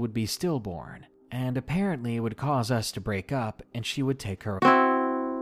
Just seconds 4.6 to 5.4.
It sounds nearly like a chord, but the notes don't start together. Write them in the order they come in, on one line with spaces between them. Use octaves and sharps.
F#4 C4 E4